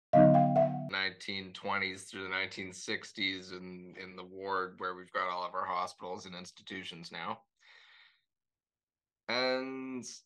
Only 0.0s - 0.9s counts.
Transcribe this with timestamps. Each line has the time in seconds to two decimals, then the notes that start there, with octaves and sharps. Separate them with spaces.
0.13 D3 F#3 B3 D#4 D#5 F5
0.34 F5 G5
0.56 E5 F#5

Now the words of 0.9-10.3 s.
1920s through the 1960s and in the ward where we've got all of our hospitals and institutions now and